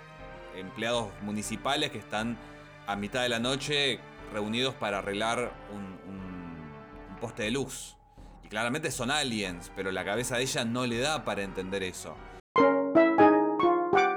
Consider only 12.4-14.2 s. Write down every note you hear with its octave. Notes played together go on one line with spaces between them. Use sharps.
C#4 A#4 C6
E4 E5
D#4 G#4 D#5 G#5
F4 C#6
G4 F#5 D6